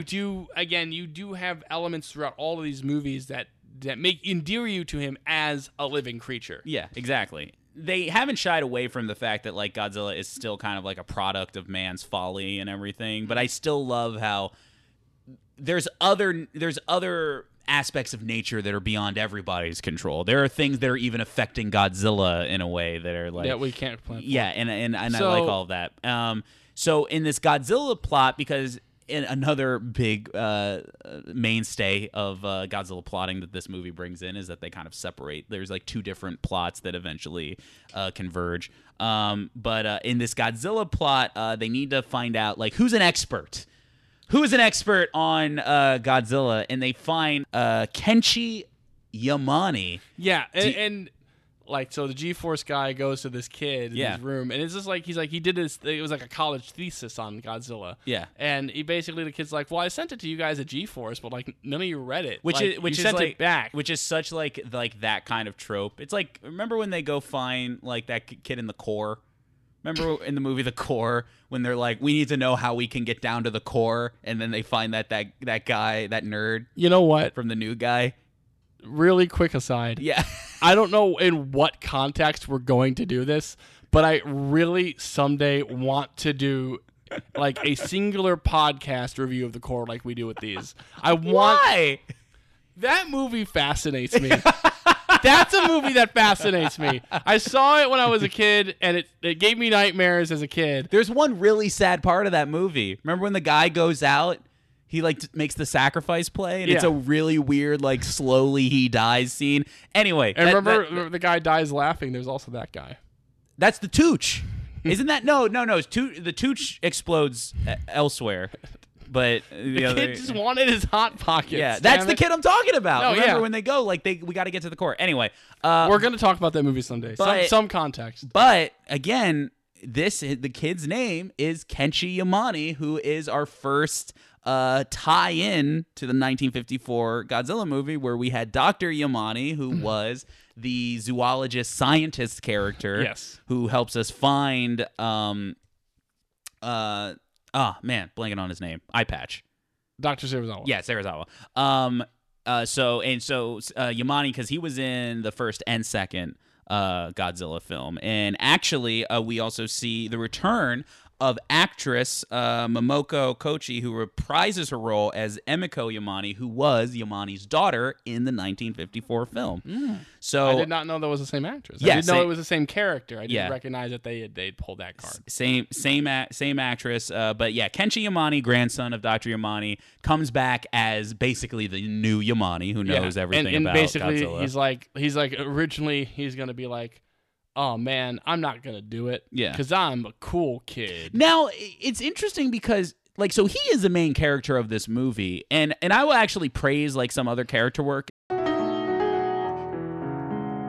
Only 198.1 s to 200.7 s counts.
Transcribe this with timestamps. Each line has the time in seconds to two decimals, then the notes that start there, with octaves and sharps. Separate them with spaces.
198.30 B2 F#4
198.38 E4
198.46 D#4
198.54 E4
198.59 A3
198.87 F#3 F#4
199.00 G#4
199.13 B2 F#4
199.44 E2
199.73 E3
200.02 C#3
200.30 G#3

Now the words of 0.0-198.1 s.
you do again, you do have elements throughout all of these movies that that make endear you to him as a living creature. Yeah, exactly. They haven't shied away from the fact that like Godzilla is still kind of like a product of man's folly and everything, but I still love how there's other there's other aspects of nature that are beyond everybody's control. There are things that are even affecting Godzilla in a way that are like that we can't plan. For. yeah, and and, and So- I like all of that. Um, so in this Godzilla plot, because in another big uh, uh, mainstay of uh, Godzilla plotting that this movie brings in is that they kind of separate. There's like two different plots that eventually uh, converge. Um, but uh, in this Godzilla plot, uh, they need to find out like who's an expert. Who is an expert on uh, Godzilla? And they find uh, Kenshi Yamane. Yeah, and, you- and like so the G-force guy goes to this kid in Yeah. his room, and it's just like he's like he did this. It was like a college thesis on Godzilla. Yeah. and he basically the kid's like, well, I sent it to you guys at G-force, but like none of you read it. which Like, is which you is sent like it back. which is such like like that kind of trope. It's like remember when they go find like that k- kid in the core. Remember in the movie The Core when they're like, we need to know how we can get down to the core, and then they find that that that guy, that nerd you know what? from the new guy. Really quick aside. Yeah, I don't know in what context we're going to do this, but I really someday want to do like a singular podcast review of the core like we do with these. I want why? that movie fascinates me. That's a movie that fascinates me. I saw it when I was a kid and it, it gave me nightmares as a kid. There's one really sad part of that movie. Remember when the guy goes out? He like t- makes the sacrifice play, and it's Yeah. a really weird, like slowly he dies scene. Anyway, And that- remember that- the guy dies laughing. There's also that guy. That's the Tooch. Isn't that no, no, no? It's Too- the Tooch explodes uh, elsewhere, but the, The other, kid just wanted his hot pockets. yeah, that's damn the it. kid I'm talking about. No, Remember yeah. when they go like they we got to get to the core. Anyway, uh, We're gonna talk about that movie someday. some, But- some context. but again, this the kid's name is Kenshi Yamane, who is our first uh, tie-in to the 1954 Godzilla movie, where we had Doctor Yamane, who was the zoologist scientist character, Yes. who helps us find um uh ah man, blanking on his name, eye patch. Dr. Serizawa. Yeah, Serizawa. Um, uh, so and so uh, Yamane because he was in the first and second uh, Godzilla film, and actually uh, we also see the return of actress uh, Momoko Kochi, who reprises her role as Emiko Yamane, who was Yamane's daughter in the 1954 film. So I did not know that was the same actress. I didn't know it was the same character. I didn't Yeah. recognize that they had they'd pulled that card. same same same actress uh, but yeah kenshi Yamane, grandson of dr Yamane, comes back as basically the new Yamane who knows Yeah. everything and, and about basically Godzilla. he's like he's like originally he's gonna be like oh man i'm not gonna do it Yeah. because i'm a cool kid Now it's interesting because like so he is the main character of this movie and and I will actually praise like some other character work